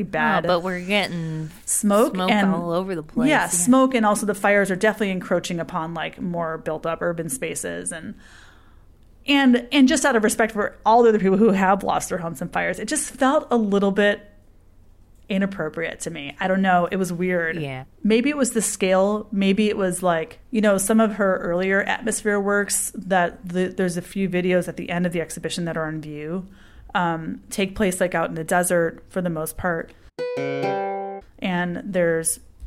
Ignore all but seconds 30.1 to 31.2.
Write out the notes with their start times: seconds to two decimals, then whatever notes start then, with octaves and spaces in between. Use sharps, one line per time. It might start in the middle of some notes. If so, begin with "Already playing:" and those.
30.19 B4
30.37 C#3
30.62 G3 C5